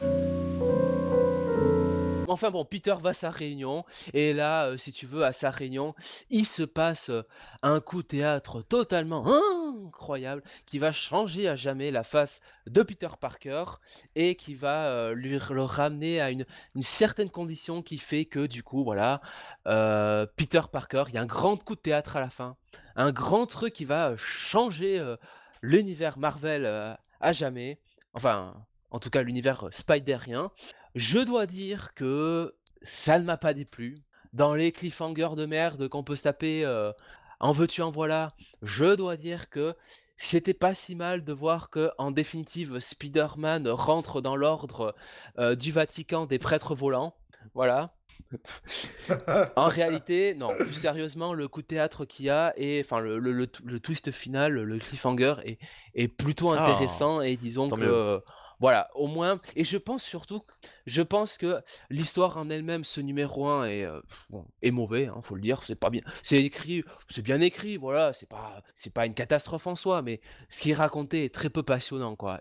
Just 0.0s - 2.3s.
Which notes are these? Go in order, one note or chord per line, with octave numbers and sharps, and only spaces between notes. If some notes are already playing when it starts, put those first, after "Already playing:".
Already playing: F2 D3 F3 G#3 C#5
B4
F2 D3 F3 G#3 C5
C5
B4
A#4
F2 D3 F3 G#3 A4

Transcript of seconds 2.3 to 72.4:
Enfin, bon, Peter va à sa réunion. Et là, si tu veux, à sa réunion, il se passe un coup théâtre totalement incroyable qui va changer à jamais la face de Peter Parker et qui va lui le ramener à une, certaine condition qui fait que du coup, voilà, euh, Peter Parker, il y a un grand coup de théâtre à la fin, un grand truc qui va changer euh, l'univers Marvel euh, à jamais, enfin, en tout cas l'univers Spiderien. Je dois dire que ça ne m'a pas déplu. Dans les cliffhangers de merde qu'on peut se taper en veux-tu en voilà, je dois dire que c'était pas si mal de voir que, en définitive, Spider-Man rentre dans l'ordre euh, du Vatican des prêtres volants. Voilà. en réalité, non, plus sérieusement, le coup de théâtre qu'il y a et enfin le, le, le, twist final, le cliffhanger est, est plutôt ah. intéressant et disons que voilà, au moins. Et je pense surtout, je pense que l'histoire en elle-même, ce numéro 1 est, euh, bon, est mauvais, hein, faut le dire. C'est pas bien. C'est écrit, c'est bien écrit, voilà. C'est pas, c'est pas une catastrophe en soi, mais ce qui est raconté est très peu passionnant, quoi.